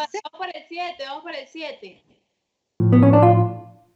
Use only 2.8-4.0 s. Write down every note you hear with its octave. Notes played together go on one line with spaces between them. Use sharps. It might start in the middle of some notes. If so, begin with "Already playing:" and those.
Already playing: A2 F3
B3
C#4
D4
F4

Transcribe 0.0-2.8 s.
Vamos, por el 7, vamos por el 7.